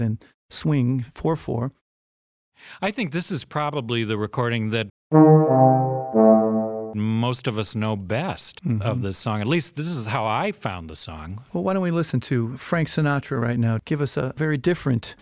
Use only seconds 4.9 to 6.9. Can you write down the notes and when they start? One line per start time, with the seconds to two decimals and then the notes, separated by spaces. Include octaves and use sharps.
5.12 D#3
5.46 C3
6.13 A2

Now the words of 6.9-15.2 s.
most of us know best Mm-hmm. of this song. At least this is how I found the song. Well, why don't we listen to Frank Sinatra right now? Give us a very different